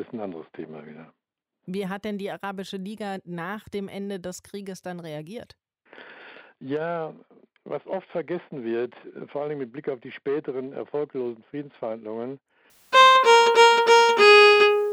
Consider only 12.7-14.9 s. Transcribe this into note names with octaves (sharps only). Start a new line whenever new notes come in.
C5
A#4
A#4
A#4
G#4